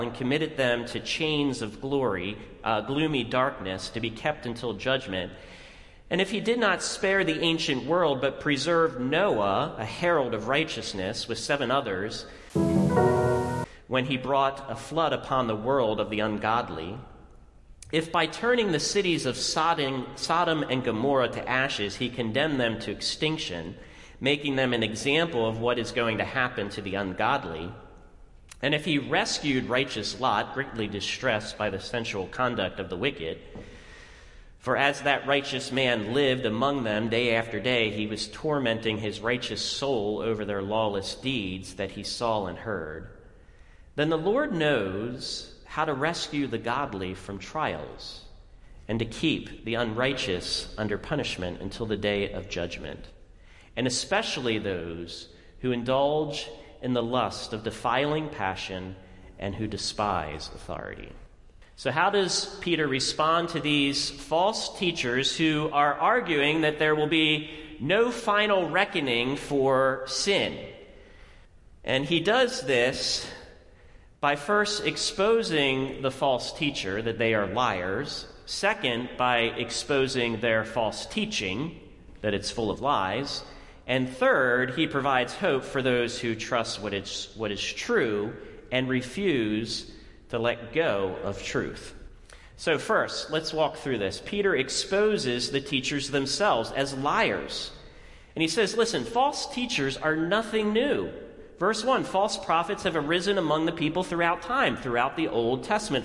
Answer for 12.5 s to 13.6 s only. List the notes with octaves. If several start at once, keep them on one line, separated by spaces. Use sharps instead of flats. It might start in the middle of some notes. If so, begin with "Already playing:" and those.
E2 E4 G#4
E2
B4
B2 F#4 A#4
B2